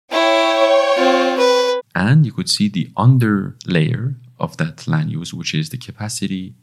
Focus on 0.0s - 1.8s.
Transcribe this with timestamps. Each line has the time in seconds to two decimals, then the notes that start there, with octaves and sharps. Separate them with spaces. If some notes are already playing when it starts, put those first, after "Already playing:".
0.12 E4 C#5 G5
0.97 C4 F4
1.38 B4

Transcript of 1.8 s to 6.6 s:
And you could see the under layer of that land use, which is the capacity